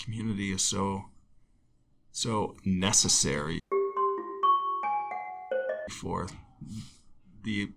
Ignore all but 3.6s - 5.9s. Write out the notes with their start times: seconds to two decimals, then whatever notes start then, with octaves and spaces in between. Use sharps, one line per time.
3.72 G4
3.97 C6
4.18 F4
4.43 C#6
4.83 G#5
5.11 F#5
5.51 C5
5.69 D#5